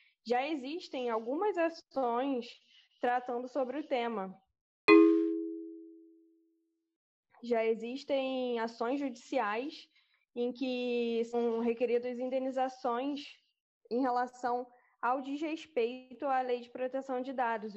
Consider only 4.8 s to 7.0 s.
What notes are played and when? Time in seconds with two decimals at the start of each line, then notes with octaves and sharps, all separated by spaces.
4.88 E4 G#4